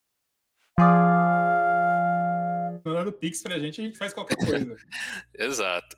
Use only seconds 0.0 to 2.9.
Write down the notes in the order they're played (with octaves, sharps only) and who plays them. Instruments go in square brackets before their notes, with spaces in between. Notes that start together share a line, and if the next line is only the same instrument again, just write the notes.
[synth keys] F3 G#4 D5 [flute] F5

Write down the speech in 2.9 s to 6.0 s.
Mandando Pix pra gente, a gente faz qualquer coisa. Exato.